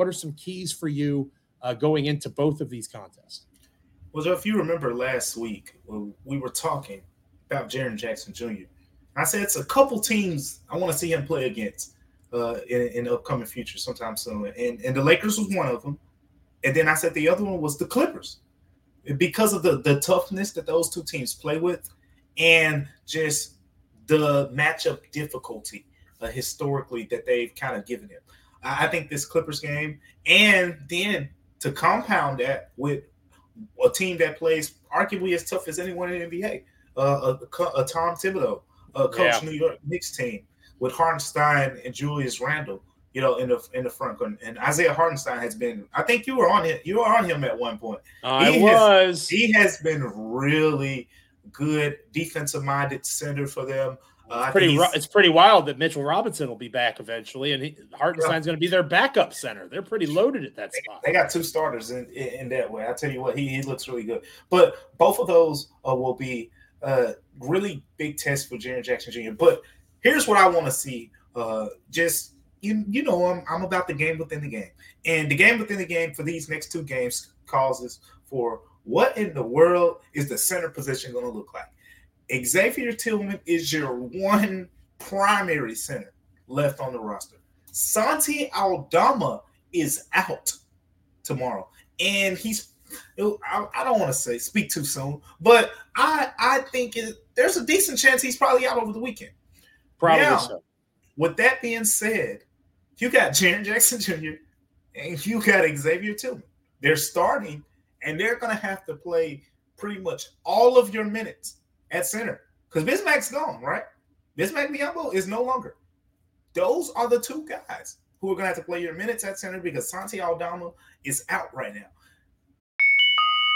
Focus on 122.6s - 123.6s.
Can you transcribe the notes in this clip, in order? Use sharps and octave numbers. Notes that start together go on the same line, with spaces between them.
C#7
F#7
D#6